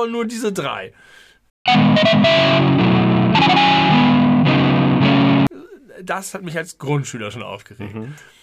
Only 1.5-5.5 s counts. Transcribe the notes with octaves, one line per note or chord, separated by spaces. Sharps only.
D#3 G#3 B3 F#5
D#5
E5
C#3 F#3 C#4 E4 E5
B2 F#3 A3 E4
D#3 F#3 C#4 E4 A5
G#5
F#5
G#5
D#3 G#3 B3
C#3 F#3 B3 D#4
C#3 F#3 A3 C#4